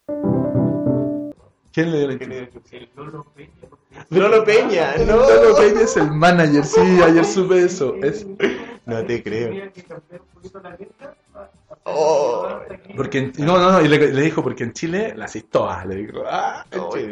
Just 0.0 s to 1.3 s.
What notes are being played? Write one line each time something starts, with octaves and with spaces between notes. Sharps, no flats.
D4
C3 E3 G3
C4
D4
C3 E3 G3 D4
C3 A3 D4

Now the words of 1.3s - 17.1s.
¿Quién le dio la El Lolo Peña. Lolo Peña, no. Lolo Peña es el manager, sí, ayer supe eso. Es, No te creo. Tenía que cambiar un poquito la letra. Oh. porque en- no, no, no, y le, le dijo, porque en Chile las hice todas, le dijo. Ah.